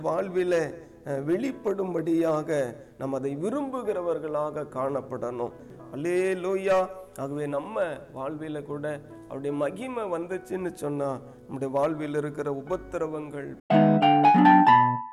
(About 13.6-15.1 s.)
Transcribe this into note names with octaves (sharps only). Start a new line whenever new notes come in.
D#3 G#3 B3 D#4 E5 F#5
D3 F5 G5
F#5 G#5
F#3 B3 D4
G5 A5
B2 A5 B5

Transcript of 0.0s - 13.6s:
வாழ்வில வெளிப்படும்படியாக நம்ம அதை விரும்புகிறவர்களாக காணப்படணும். அல்லே லோய்யா ஆகவே நம்ம வாழ்வில கூட அவருடைய மகிமை வந்துச்சுன்னு சொன்னால் நம்முடைய வாழ்வில் இருக்கிற உபத்திரவங்கள்